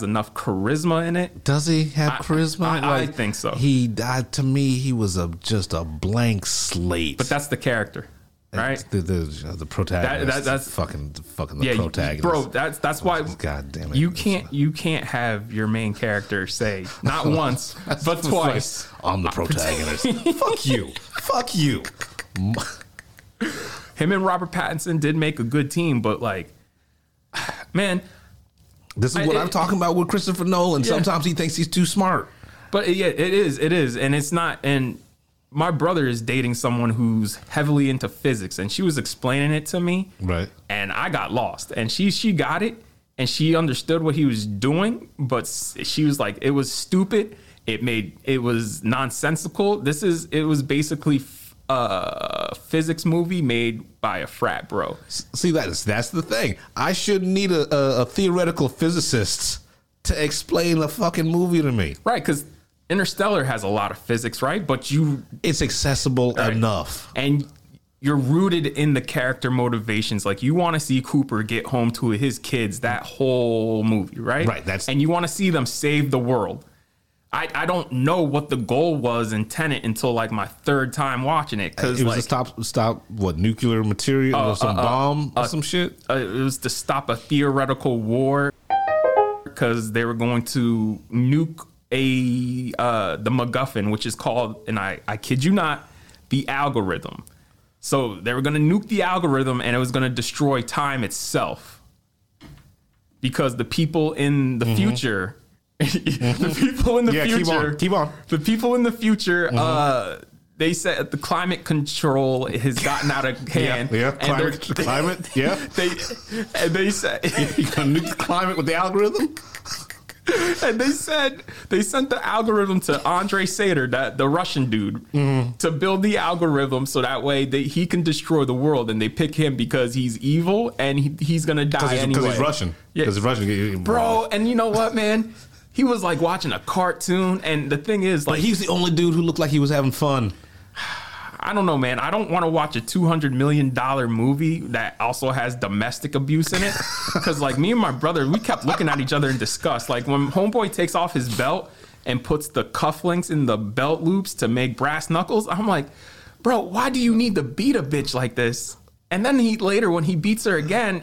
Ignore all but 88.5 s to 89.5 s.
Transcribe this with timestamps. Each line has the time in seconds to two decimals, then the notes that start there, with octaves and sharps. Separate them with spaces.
88.70 G5
88.87 D#5
89.04 C5
89.16 G#4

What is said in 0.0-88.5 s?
enough charisma in it. Does he have I- charisma? I- I think so. He uh, to me, he was a just a blank slate. But that's the character, right? the the, the protagonist. That- that- that's- fucking fucking the yeah, protagonist, bro. That's that's why. God damn it. You can't you can't have your main character say not once but twice. I'm the protagonist. Fuck you. Fuck you. Him and Robert Pattinson did make a good team, but like, man, This is I- what it- I'm talking about with Christopher Nolan. Yeah. Sometimes he thinks he's too smart. But yeah, it is. It is, and it's not. And my brother is dating someone who's heavily into physics, and she was explaining it to me, Right. and I got lost. And she she got it, and she understood what he was doing, but she was like, it was stupid. It made it was nonsensical. This is it was basically a physics movie made by a frat bro. See, that's that's the thing. I shouldn't need a, a, a theoretical physicist to explain a fucking movie to me. Right, because Interstellar has a lot of physics, right? But you It's accessible Right. enough. and you're rooted in the character motivations. Like you want to see Cooper get home to his kids that whole movie, right? Right, that's- and you want to see them save the world. I, I don't know what the goal was in Tenet until like my third time watching it because It was like to stop stop what nuclear material or some uh, uh, bomb or uh, some shit. uh, it was to stop a theoretical war